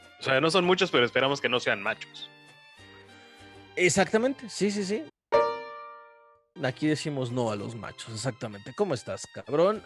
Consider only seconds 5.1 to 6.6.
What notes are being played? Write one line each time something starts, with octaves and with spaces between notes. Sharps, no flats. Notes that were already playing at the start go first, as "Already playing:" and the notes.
A#4 D5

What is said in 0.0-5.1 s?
O sea, no son muchos, pero esperamos que no sean machos. Exactamente, sí, sí, sí.